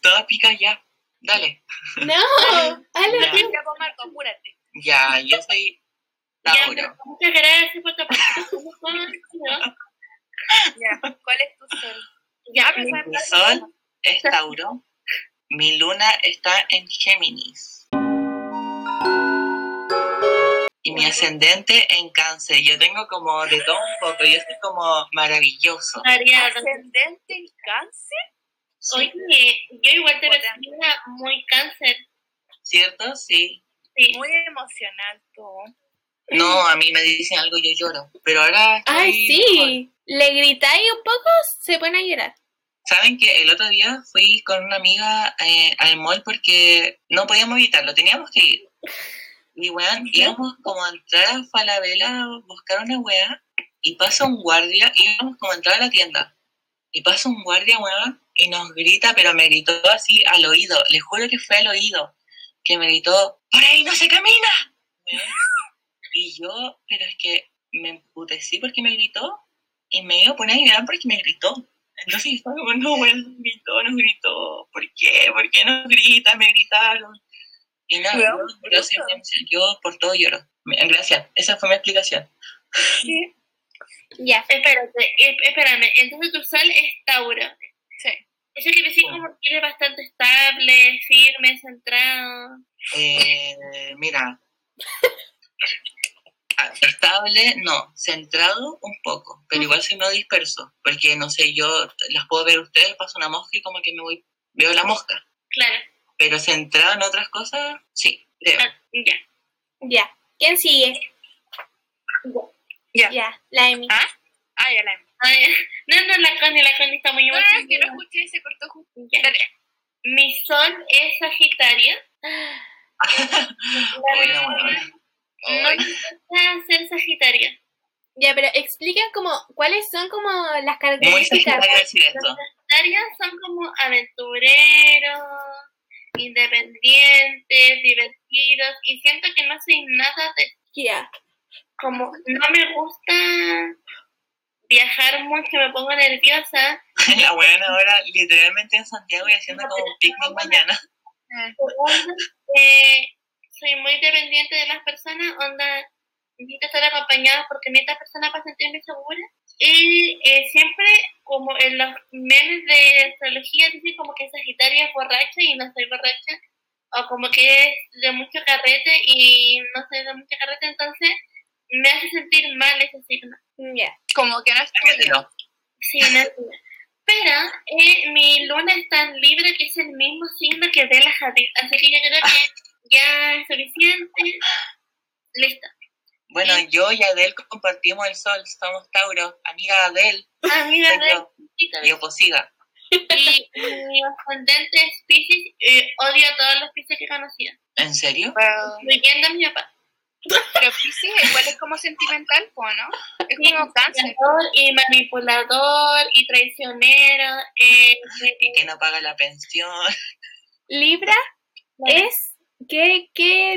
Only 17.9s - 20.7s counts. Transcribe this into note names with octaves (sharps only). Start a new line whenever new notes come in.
A3 C#4
A#5
B5 F6
C#4 F#4 A5 F#6
G4 A#4 C#5 G#5 E6 G#6
G#4 C#5 D#5 G7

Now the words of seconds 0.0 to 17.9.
todas picas ya. Dale. No, hazlo Ya. tú. Ya, Marco, apúrate. Ya, yo soy Ya, Tauro. muchas gracias por tu participación. Ya. ¿Cuál es tu sol? Ya, pero mi- sol es Tauro. Mi luna está en Géminis.